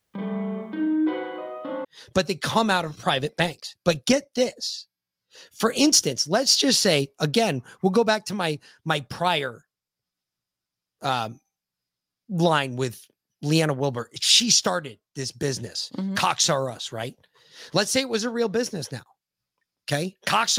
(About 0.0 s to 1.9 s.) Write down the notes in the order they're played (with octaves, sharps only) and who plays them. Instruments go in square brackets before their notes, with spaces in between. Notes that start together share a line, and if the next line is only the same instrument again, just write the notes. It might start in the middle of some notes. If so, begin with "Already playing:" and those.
[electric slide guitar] G3 A3
D#4
F#4 B4 C5 F#5
D#5
C#4 D4 C5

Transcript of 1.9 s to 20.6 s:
but they come out of private banks. But get this. For instance, let's just say again, we'll go back to my my prior um, line with Leanna Wilbur. She started this business, Cox R Us, right? Let's say it was a real business now. Okay. Cox